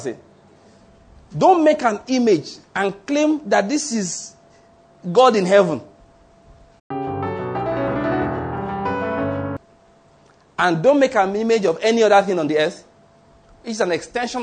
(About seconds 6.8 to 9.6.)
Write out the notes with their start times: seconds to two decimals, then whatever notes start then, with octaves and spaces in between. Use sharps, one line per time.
6.90 C#3 G4
7.06 G1
7.22 F#3 A4
7.39 B2
7.55 B1 G4
7.66 E4
7.71 B2
7.77 C#4
7.87 C#2 C#4
7.96 D4
8.04 B2 E4
8.12 F#4
8.20 E1
8.37 E1
8.53 G3
8.69 G3
8.85 F#2 B4
9.02 A3
9.18 G1 C#4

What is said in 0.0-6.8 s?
saying? Don't make an image and claim that this is God in heaven.